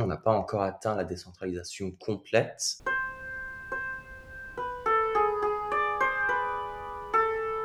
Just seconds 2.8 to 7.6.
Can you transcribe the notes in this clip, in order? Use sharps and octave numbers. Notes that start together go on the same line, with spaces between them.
C5
C5
B4
A4
G#4
G#4
D5
C5
B4
A4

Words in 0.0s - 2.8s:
On n'a pas encore atteint la décentralisation complète